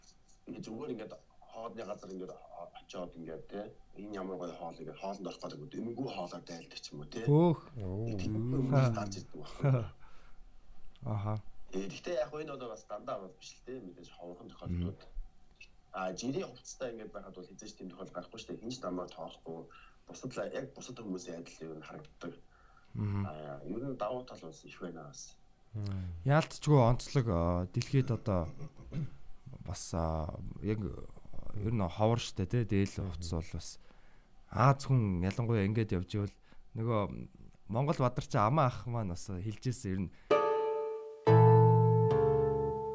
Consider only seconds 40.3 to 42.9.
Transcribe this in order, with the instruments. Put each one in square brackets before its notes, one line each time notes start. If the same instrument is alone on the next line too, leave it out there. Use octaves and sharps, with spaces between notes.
[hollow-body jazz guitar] G#4 A4 D5
[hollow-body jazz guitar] A#2 E3 E4 [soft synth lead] A4
[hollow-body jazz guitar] C#2